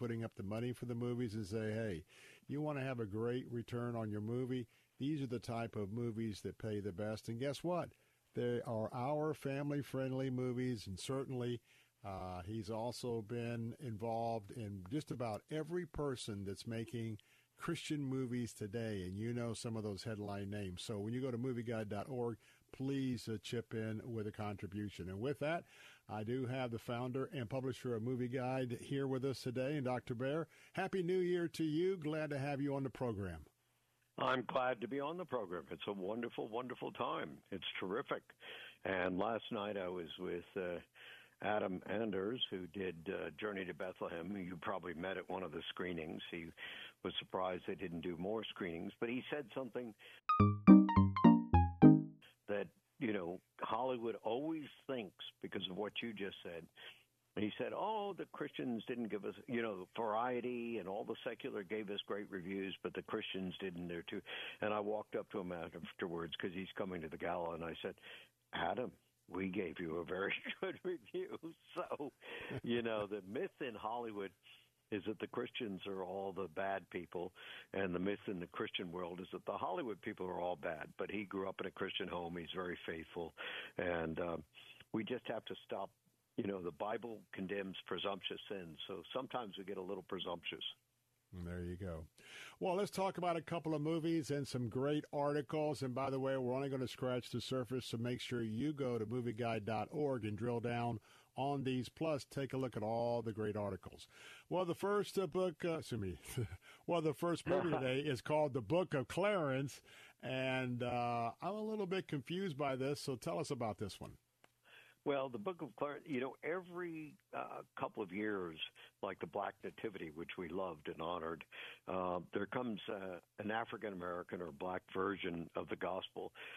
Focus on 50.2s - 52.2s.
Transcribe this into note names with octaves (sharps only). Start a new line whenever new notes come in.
D#6
G#2 D6
G3 C4 D#4 D6
A#5
G2 C6
C6
F3 A#3 D4 A#5
F2 G#5
D#3 G#3 C4 D#4 G5